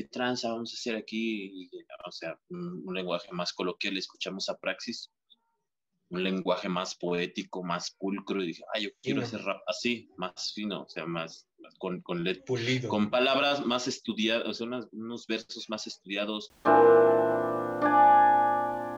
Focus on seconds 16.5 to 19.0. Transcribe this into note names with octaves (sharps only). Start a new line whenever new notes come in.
A#2 E3 C4 D4
D4 D5 G#5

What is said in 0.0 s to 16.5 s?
tranza vamos a hacer aquí? o sea, un, lenguaje más coloquial, escuchamos a Praxis, un lenguaje más poético, más pulcro, y dije, ay, yo quiero hacer rap así, más fino, o sea, más, con, con, con palabras más estudiadas, o sea, unos versos más estudiados,